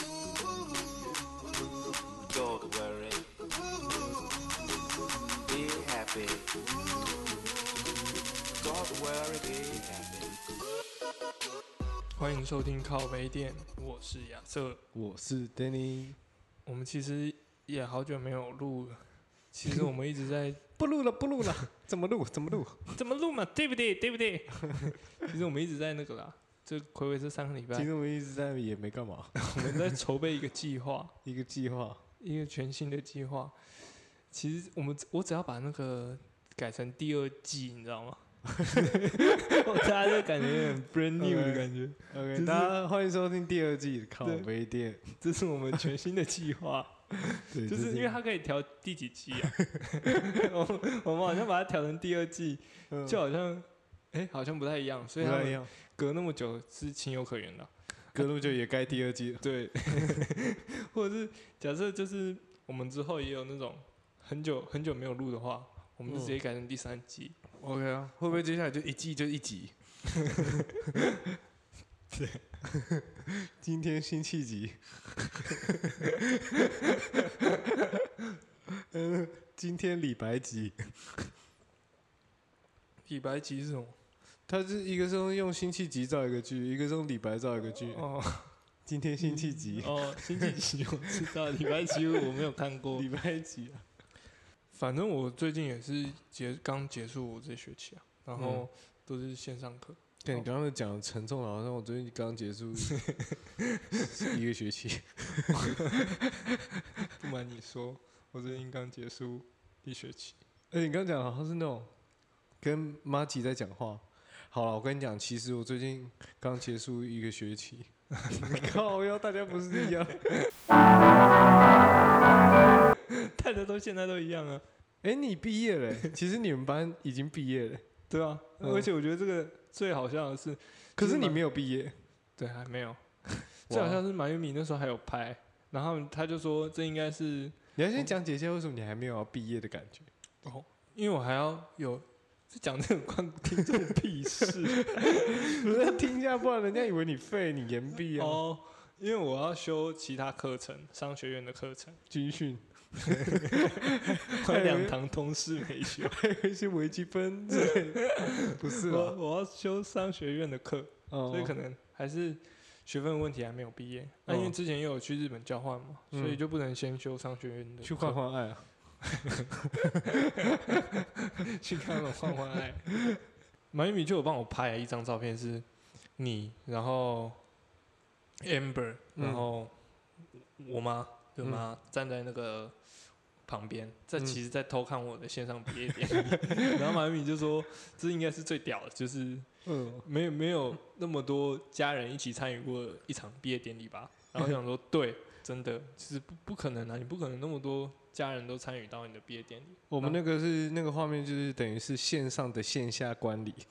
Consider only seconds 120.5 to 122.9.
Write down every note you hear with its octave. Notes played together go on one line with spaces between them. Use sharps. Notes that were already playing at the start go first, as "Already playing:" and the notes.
A2 F#3 A3 D4
B2 G3 B3 E4
E2 B2 F#3 B3 F#4
F#2 C#3 G3 B3 E5
E2 D3 G3
F#2 C#3 F#3 B3 F#5
D2 D3 G3 B3 G5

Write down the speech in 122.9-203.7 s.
大家都现在都一样啊。哎、你毕业了、其实你们班已经毕业了、对啊，嗯而且我觉得这个最好笑的是，可是你没有毕业。对，还没有。最好像是马玉米那时候还有拍，然后他就说这应该是你要先讲解一下为什么你还没有要毕业的感觉。哦，因为我还要有是讲这种关听众屁事不要听一下，不然人家以为你废，你延毕啊。哦，因为我要修其他课程，商学院的课程，军训，我有两堂通识没修，还有一些微积分之类的，不是我啊？我要修商学院的课，哦所以可能还是学分问题还没有毕业。那、因为之前也有去日本交换嘛，嗯所以就不能先修商学院的去换换爱啊。去看了换换爱。马玉米就有帮我拍了一张照片，是你，然后 Amber，嗯然后 我妈就妈站在那个旁边，在嗯其实在偷看我的线上毕业典礼。然后马玉米就说：“这应该是最屌的，就是嗯，没有没有那么多家人一起参与过一场毕业典礼吧？” 然后我想说：“对，真的，其实不不可能啊，你不可能那么多家人都参与到你的毕业典礼。”我们那个是那个画面，就是等于是线上的线下观礼，